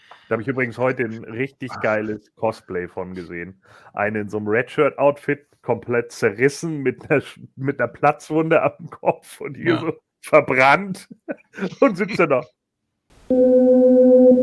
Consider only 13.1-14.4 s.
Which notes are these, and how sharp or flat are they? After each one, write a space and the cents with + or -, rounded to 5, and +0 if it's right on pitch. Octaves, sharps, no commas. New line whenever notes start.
B3 +45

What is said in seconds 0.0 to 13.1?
Da habe ich übrigens heute ein richtig geiles Cosplay von gesehen. Eine in so einem Redshirt-Outfit, komplett zerrissen mit einer, mit einer Platzwunde am Kopf und hier Ja. so verbrannt und sitzt da noch.